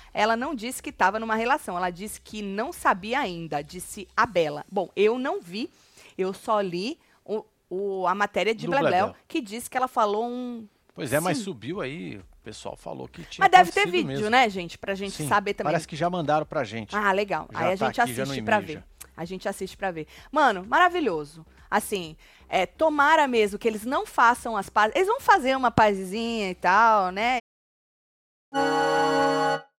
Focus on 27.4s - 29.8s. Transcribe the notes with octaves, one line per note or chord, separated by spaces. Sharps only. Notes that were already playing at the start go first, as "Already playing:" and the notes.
D#3 C#4 F#6